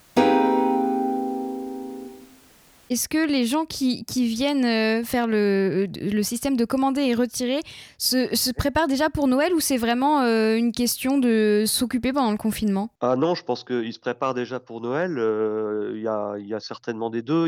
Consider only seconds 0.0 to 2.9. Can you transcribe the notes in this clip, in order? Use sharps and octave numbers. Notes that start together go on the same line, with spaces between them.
A#3 C4 D#4 G4 G#4 B4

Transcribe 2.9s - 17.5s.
Est-ce que les gens qui, qui viennent euh, faire le, le système de commander et retirer se, se préparent déjà pour Noël ou c'est vraiment euh, une question de s'occuper pendant le confinement? Ah non, je pense qu'ils se préparent déjà pour Noël. Euh, Il y, a, il y a certainement des deux.